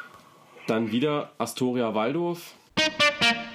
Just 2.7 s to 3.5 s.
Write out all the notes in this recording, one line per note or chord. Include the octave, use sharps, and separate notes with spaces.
D#4
D4
A#3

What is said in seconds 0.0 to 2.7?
Dann wieder Astoria Waldorf